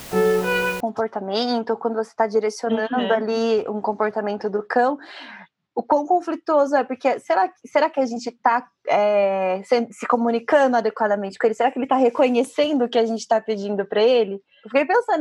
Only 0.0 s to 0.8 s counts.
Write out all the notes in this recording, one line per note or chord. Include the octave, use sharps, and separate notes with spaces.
F#3 A4
B4